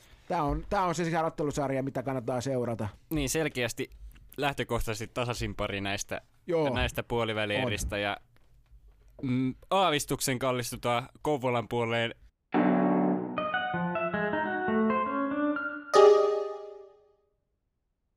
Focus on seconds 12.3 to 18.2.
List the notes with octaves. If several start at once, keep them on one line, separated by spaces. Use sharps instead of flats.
B2 D3 F#3
D#5
F#5
F3
E5
G#3
D#4
F#4
A3
C5
C#4
D4
F6
G4 G#4 D5 D#5